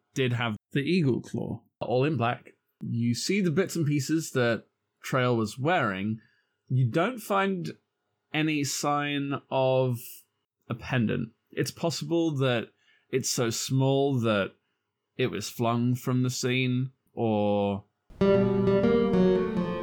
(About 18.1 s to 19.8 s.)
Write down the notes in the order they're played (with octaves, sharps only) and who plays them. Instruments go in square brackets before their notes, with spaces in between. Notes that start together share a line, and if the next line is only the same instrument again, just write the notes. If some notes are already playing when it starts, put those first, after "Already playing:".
[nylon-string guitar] G3
B2
G3
A#3
F#3
A3
F3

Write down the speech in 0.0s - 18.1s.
did have the eagle claw, all in black. You see the bits and pieces that Trail was wearing. You don't find any sign of a pendant. It's possible that it's so small that it was flung from the scene or